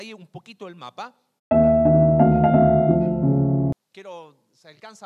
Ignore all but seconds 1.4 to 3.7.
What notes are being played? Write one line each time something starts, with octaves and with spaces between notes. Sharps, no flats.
D#2 E5
D#3 E5
D2 F5
F5
D2 E5
F3
C#3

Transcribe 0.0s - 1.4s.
ahí un poquito el mapa,